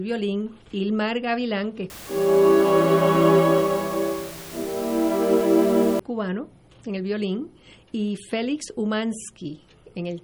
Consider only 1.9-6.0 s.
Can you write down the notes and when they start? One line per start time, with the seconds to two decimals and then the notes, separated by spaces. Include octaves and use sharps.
2.08 E3 G3 C#4 G4 C#5
4.51 G3 A#3 E4